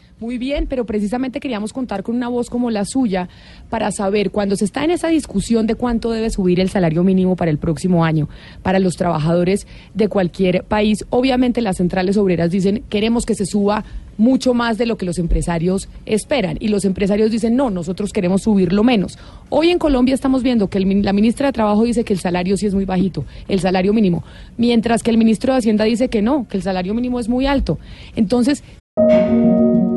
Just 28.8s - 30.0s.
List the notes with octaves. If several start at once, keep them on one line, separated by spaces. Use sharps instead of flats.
A#3 D#5
F#3
A#3
F#3
A#3
F#3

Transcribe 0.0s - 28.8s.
Muy bien, pero precisamente queríamos contar con una voz como la suya para saber cuando se está en esa discusión de cuánto debe subir el salario mínimo para el próximo año para los trabajadores de cualquier país. Obviamente las centrales obreras dicen queremos que se suba mucho más de lo que los empresarios esperan y los empresarios dicen no, nosotros queremos subirlo menos. Hoy en Colombia estamos viendo que el la ministra de Trabajo dice que el salario sí es muy bajito, el salario mínimo, mientras que el ministro de Hacienda dice que no, que el salario mínimo es muy alto. Entonces,